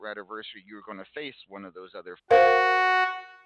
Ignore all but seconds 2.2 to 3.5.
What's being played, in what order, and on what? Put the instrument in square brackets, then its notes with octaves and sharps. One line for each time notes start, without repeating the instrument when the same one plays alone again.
[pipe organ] F#4 [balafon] A#4 C5 F5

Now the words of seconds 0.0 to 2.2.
Rativersary, you're going to face one of those other